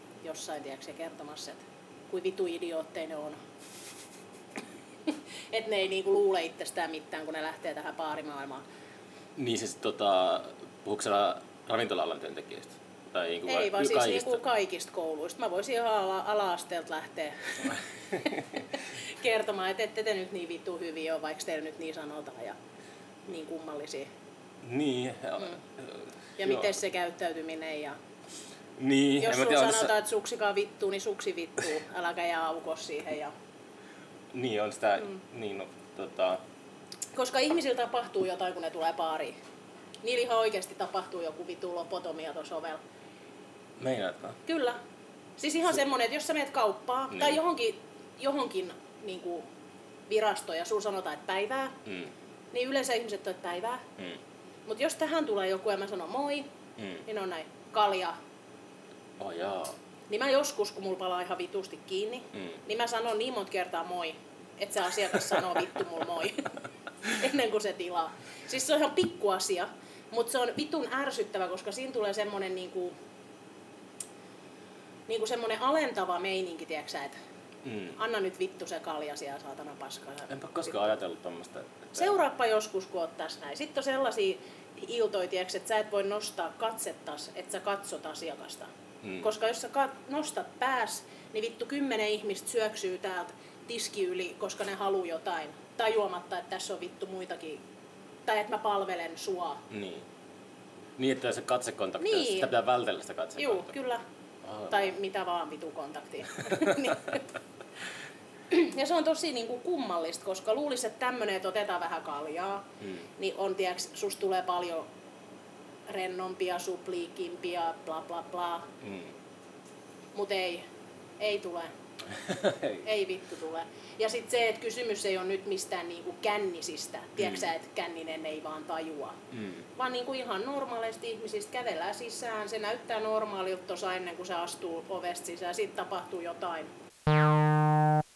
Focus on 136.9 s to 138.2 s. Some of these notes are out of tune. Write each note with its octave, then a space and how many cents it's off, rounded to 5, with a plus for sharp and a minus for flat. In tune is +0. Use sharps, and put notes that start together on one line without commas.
D#3 -35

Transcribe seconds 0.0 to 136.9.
jossain tiedätkö, kertomassa, että kuin vitu idiootteja ne on. että ne ei niinku luule itsestään mitään, kun ne lähtee tähän baarimaailmaan. Niin siis tota, puhuuko ravintola-alan työntekijöistä? Tai niin kuin Ei vaan siis kaikista? niinku kaikista kouluista. Mä voisin ihan ala- ala-asteelta lähteä kertomaan, että ette te nyt niin vittu hyviä ole, vaikka teillä nyt niin sanotaan ja niin kummallisia. Niin. Ja, Mm. Ja miten se käyttäytyminen ja Niin, jos sulla tiedä, sanotaan, se, että suksikaan vittuu, niin suksi vittuu. Äläkä jää aukos siihen. Ja... niin on sitä, Mm. niin no, tota, Koska ihmisillä tapahtuu jotain, kun ne tulee baariin. Niillä ihan oikeasti tapahtuu joku vittu lopotomia tuossa ovella. Meinaatko? Kyllä. Siis ihan semmonen, että jos sä meet kauppaan Niin. tai johonkin, johonkin niin kuin virastoon ja sulla sanotaan, että päivää, Mm. niin yleensä ihmiset on, että päivää. Mm. Mutta jos tähän tulee joku ja mä sanon moi, Mm. niin on näin, kalja. Oh jaa. Niin mä joskus, kun mulla palaa ihan vitusti kiinni, Mm. niin mä sanon niin monta kertaa moi, että se asiakas sanoo vittu mulla moi. Ennen kuin se tilaa. Siis se on ihan pikku asia, mutta se on vitun ärsyttävä, koska siinä tulee semmonen niinku, niinku semmonen alentava meininki, tiedätkö että Mm. anna nyt vittu se kalja siellä saatana paskaa. Enpä koskaan ajatellut tommoista. Että... Seuraappa joskus, kun oot tässä näin. Sitten on sellaisia iltoja, tiedätkö, että sä et voi nostaa katsettas, että sä katsot asiakasta. Mm. Koska jos sä kat- nostat pääs, niin vittu kymmenen ihmistä syöksyy täältä tiski yli, koska ne haluu jotain. Tajuamatta, että tässä on vittu muitakin. Tai että mä palvelen sua. Niin. Niin, että se katsekontakti, Niin. sitä pitää vältellä sitä katsekontaktia. kyllä. Tai mitä vaan vitu kontaktia. Niin. ja se on tosi niin kuin kummallista, koska luulisi, että tämmönen, että otetaan vähän kaljaa, Mm. niin on, tiiäks, susta tulee paljon rennompia, supliikimpia, bla bla bla. Mm. Mut ei, ei tule. Ei. Ei vittu tule. Ja sitten se, että kysymys ei ole nyt mistään niinku kännisistä. Tiedätkö mm. että känninen ei vaan tajua. Mm. Vaan niinku ihan normaaleista ihmisistä kävellään sisään. Se näyttää normaalilta tuossa ennen kuin se astuu ovesta sisään. Sitten tapahtuu jotain.